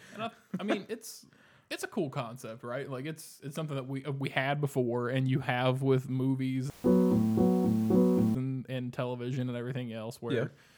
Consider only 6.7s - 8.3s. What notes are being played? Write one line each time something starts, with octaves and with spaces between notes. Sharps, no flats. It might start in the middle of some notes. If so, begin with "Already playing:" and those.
F#3 B3
A2
F#3 B3
A2
F#3 B3
A2